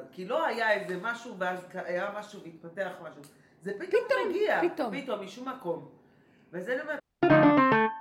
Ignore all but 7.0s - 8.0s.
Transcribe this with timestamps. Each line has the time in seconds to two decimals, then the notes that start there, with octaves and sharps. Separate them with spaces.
7.23 F4
7.30 D3 F3 A3 D#4
7.43 D4
7.57 C4
7.72 A3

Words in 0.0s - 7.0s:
כי לא היה איזה משהו ואז היה משהו והתפתח משהו, זה פתאום פתאום, מגיע, פתאום. פתאום משום מקום. וזה אני אומרת,